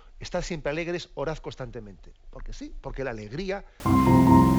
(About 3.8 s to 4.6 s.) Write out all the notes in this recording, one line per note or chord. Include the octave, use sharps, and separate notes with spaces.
C2 C6
C3 F3 A#5
C2 A#5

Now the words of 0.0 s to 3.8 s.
estad siempre alegres, orad constantemente. Porque sí, porque la alegría